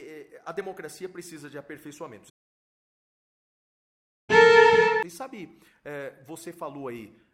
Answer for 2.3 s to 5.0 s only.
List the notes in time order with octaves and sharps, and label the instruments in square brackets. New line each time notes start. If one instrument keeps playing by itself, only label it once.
[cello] A4 A#4